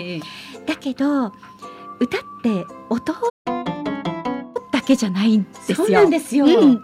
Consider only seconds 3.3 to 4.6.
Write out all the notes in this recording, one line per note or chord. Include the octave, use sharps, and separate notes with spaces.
B3 F4
F3 D4
G#3 C#4
F3 E4
B3 C#4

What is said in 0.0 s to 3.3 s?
ええだけど歌って音